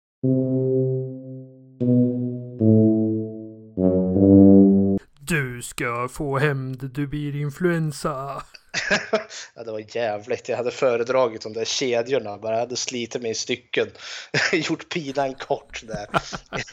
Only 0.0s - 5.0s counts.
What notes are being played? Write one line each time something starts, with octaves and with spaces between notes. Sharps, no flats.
C3
B2
A2
F#2
G2